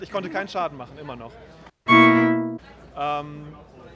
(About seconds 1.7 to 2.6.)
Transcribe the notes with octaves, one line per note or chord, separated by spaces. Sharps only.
B2 A#3 E4 C#6